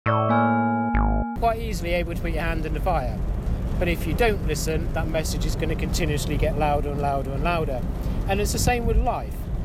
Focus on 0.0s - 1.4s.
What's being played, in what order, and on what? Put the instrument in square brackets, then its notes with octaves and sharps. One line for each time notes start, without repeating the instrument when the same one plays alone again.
[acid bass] A2 [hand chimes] D5 C#6 E6
[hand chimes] A#3 G#5 F6
[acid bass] G#1